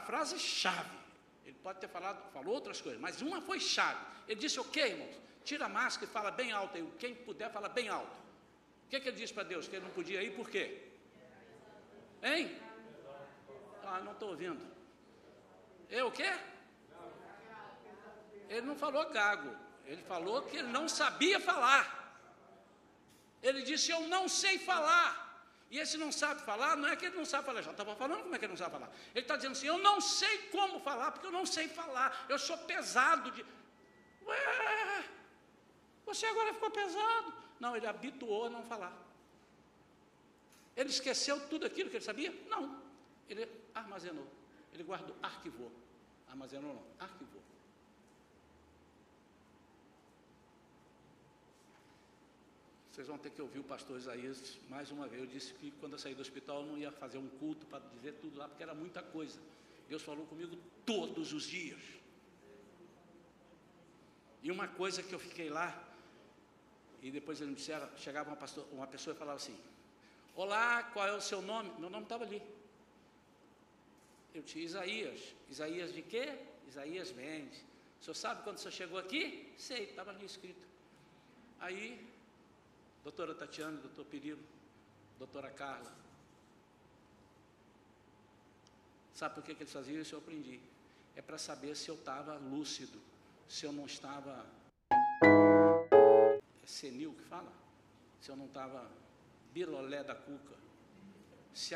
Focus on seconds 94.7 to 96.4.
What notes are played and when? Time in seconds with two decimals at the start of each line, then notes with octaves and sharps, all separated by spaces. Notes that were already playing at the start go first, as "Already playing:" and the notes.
94.91 G#5
95.22 G#2 E3 B6
95.92 A2 G#4